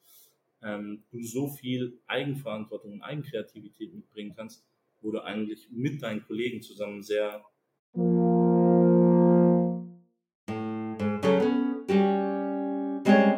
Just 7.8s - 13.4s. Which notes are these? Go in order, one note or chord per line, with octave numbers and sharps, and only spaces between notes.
F3 A#3
A2
G#2
C#3 F#3 C#4 G#4 A4
B3 C#4
G3 C#4 F#4 G4
G3 G#3 C4 C#4 G#4 C#5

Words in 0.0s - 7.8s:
ähm, du so viel Eigenverantwortung und Eigenkreativität mitbringen kannst, wo du eigentlich mit deinen Kollegen zusammen sehr,